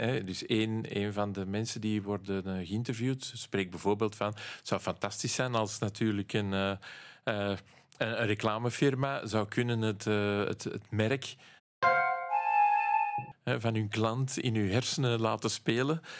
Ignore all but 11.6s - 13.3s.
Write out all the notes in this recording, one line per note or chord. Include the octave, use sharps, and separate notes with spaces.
C5 F5 F#5
G#5 A5